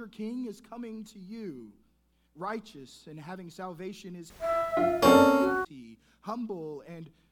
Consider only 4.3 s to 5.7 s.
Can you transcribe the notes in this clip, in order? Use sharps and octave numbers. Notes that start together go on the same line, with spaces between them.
E5
F4
A#3 C4 C#4 A4 D5
F#4